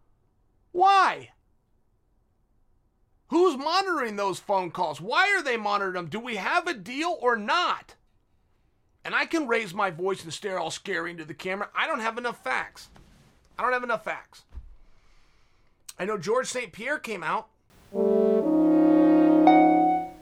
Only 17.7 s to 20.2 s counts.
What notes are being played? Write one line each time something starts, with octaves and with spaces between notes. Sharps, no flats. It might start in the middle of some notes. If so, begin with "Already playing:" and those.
G3 A3
F3 C#4 D#4
F#5